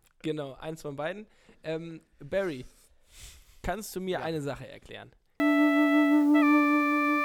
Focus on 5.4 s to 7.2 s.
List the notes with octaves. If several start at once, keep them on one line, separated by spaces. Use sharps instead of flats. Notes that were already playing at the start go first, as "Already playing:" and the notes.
Already playing: D4 E5
E5
D5